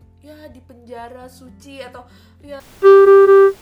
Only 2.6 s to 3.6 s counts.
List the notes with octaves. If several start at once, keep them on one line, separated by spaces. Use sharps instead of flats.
G4
G4
G4